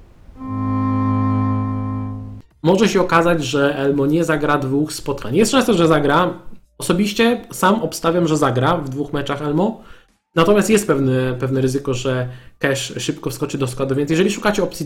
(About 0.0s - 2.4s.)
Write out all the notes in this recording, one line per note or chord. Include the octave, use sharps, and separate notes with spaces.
G#2 C4